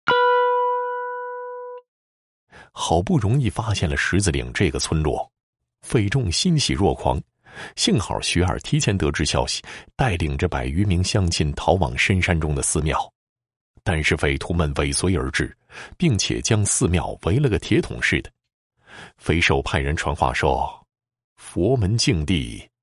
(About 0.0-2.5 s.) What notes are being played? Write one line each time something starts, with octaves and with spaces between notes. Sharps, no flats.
B4 B5 F6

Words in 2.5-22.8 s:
好不容易发现了狮子岭这个村落，匪众欣喜若狂。幸好徐二提前得知消息，带领着百余名乡亲逃往深山中的寺庙。但是匪徒们尾随而至，并且将寺庙围了个铁桶似的。匪首派人传话说：“佛门净地。”